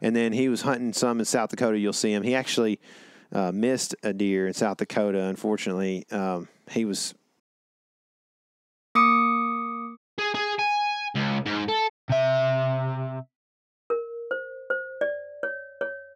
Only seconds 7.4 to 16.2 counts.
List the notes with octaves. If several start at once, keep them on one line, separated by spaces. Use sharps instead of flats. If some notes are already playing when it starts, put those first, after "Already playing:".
A#3 D6 D#6 C#7
G#4
G#4
G#5
C#2
G#2
A4
C3 E5
A#4
C5
C5
D5
C#5
C#5